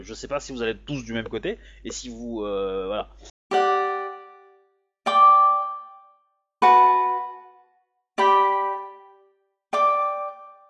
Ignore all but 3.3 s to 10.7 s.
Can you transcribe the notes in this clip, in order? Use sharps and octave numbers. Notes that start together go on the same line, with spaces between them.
G4 D5 F#5
D5 G5 D6
F#4 B4 F#5 A5
G4 D5 G5 B5
D5 G5 D6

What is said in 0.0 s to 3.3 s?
Je sais pas si vous allez être tous du même côté et si vous, euh, voilà.